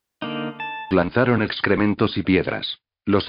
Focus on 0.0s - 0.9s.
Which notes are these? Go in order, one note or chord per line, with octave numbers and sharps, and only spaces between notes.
D3 A#3 D#4
A5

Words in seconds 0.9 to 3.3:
lanzaron excrementos y piedras. Los